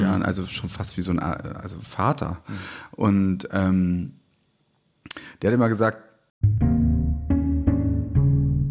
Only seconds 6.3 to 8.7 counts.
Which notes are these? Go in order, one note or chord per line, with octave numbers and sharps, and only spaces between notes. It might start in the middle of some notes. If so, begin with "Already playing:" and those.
G#2
D1 D#2 C3 A#3
D#2 C#4
D#2 G#2 C#4 D4
D#1 C#3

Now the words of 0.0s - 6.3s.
Jahren, also schon fast wie so ein also Vater. Mhm. Und ähm, der hat immer gesagt,